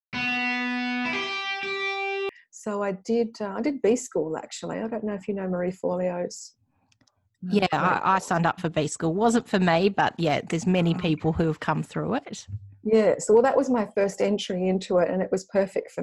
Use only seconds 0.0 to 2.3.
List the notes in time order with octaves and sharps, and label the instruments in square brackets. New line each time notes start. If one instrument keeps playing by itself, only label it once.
[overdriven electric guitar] B3
E4
G4
G4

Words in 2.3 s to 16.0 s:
So I did uh, I did B school actually. I don't know if you know Marie Forleo's. Yeah, I, I, signed up for B school. Wasn't for me, but yeah, there's many oh. people who have come through it. Yeah, so well, that was my first entry into it, and it was perfect for